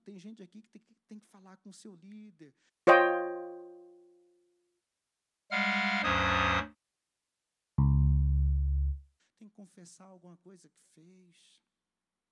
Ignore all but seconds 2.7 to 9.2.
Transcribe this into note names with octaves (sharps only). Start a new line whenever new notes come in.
F4 C5 C#5 D#5 G5
G3 G#3 F5 F#5 F6
D2 G2 F#3 C#4 C5 D#6
C#2